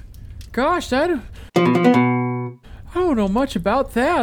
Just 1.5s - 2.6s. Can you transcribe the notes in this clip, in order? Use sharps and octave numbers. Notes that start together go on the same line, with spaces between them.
F3
B2
F3
B3
B2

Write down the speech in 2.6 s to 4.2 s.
I don't know much about that.